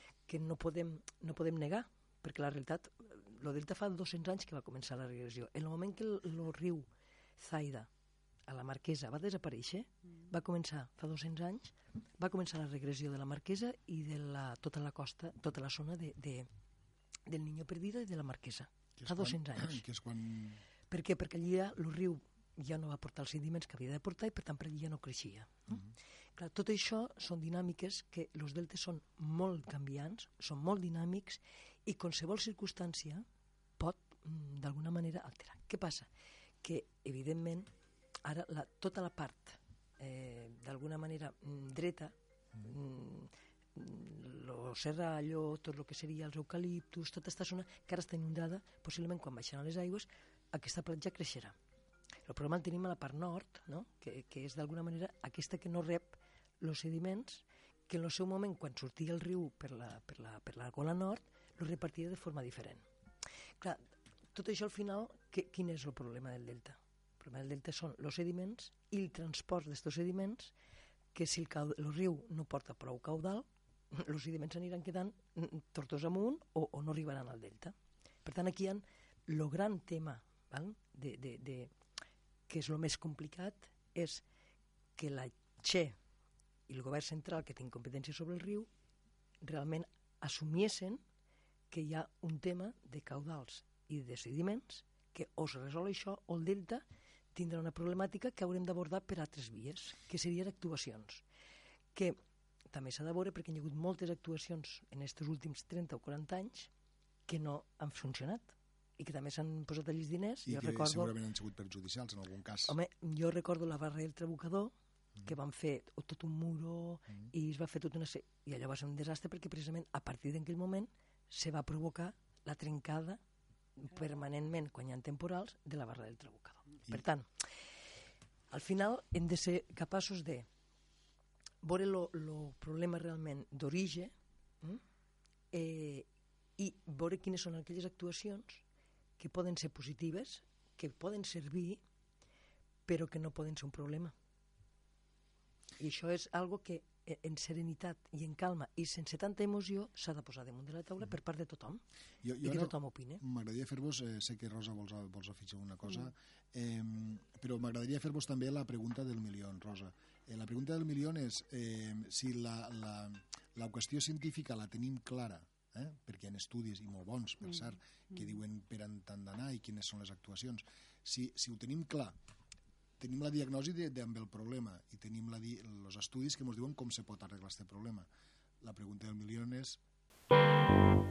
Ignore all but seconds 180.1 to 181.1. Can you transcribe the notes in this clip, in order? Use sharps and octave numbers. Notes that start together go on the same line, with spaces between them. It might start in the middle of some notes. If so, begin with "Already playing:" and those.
D3 G3 A#3 C4 B4
G1 F#2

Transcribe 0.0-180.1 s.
que no podem, no podem negar, perquè la realitat, el delta fa 200 anys que va començar la regressió. En el moment que el, el riu Zaida, a la Marquesa, va desaparèixer, mm. va començar, fa 200 anys, va començar la regressió de la Marquesa i de la, tota la costa, tota la zona de, de, del Niño Perdido i de la Marquesa. Fa 200 quan, anys. Que és quan... Per què? Perquè allà el riu ja no va portar els sediments que havia de portar i per tant per allà ja no creixia. No? Mm -hmm. Clar, tot això són dinàmiques que els deltes són molt canviants, són molt dinàmics i qualsevol circumstància pot mm, d'alguna manera alterar. Què passa? Que evidentment ara la, tota la part eh, d'alguna manera mm, dreta mm, lo serrallo, tot el que seria els eucaliptus, tota aquesta zona que ara està inundada, possiblement quan baixaran les aigües, aquesta platja creixerà. El problema el tenim a la part nord, no? que, que és d'alguna manera aquesta que no rep els sediments que en el seu moment, quan sortia el riu per la, per la, per la gola nord, lo repartia de forma diferent. Clar, tot això al final, que, quin és el problema del delta? El problema del delta són els sediments i el transport d'aquests sediments que si el, caud, el riu no porta prou caudal, els sediments aniran quedant tortós amunt o, o no arribaran al delta. Per tant, aquí hi ha el gran tema val? De, de, de, que és el més complicat és que la Che i el govern central que té competència sobre el riu realment assumiessin que hi ha un tema de caudals i de sediments que o es resol això o el delta tindrà una problemàtica que haurem d'abordar per altres vies, que serien actuacions. Que també s'ha de veure perquè hi ha hagut moltes actuacions en aquests últims 30 o 40 anys que no han funcionat i que també s'han posat allí diners. I jo que recordo, segurament han sigut perjudicials en algun cas. Home, jo recordo la barra del Trabucador, mm. que van fer tot un muro mm. i es va fer tot una... I allò va ser un desastre perquè precisament a partir d'aquell moment se va provocar la trencada permanentment, quan hi ha temporals, de la barra del Trabucador. I... Per tant, al final hem de ser capaços de veure el problema realment d'origen mm? eh, i veure quines són aquelles actuacions que poden ser positives, que poden servir, però que no poden ser un problema. I això és algo que eh, en serenitat i en calma i sense tanta emoció s'ha de posar damunt de la taula per part de tothom jo, jo i que tothom opine. M'agradaria fer-vos, eh, sé que Rosa vols, vols afegir una cosa, mm. eh, però m'agradaria fer-vos també la pregunta del milió, Rosa. Eh, la pregunta del milió és eh, si la, la, la qüestió científica la tenim clara eh? perquè hi ha estudis, i molt bons, per mm. cert, que diuen per han d'anar i quines són les actuacions. Si, si ho tenim clar, tenim la diagnosi de, de, amb el problema i tenim els estudis que ens diuen com se pot arreglar aquest problema. La pregunta del milió és